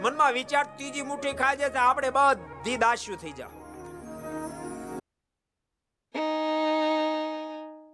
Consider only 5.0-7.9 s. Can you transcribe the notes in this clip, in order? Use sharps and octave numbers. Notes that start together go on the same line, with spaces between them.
D#4 G#5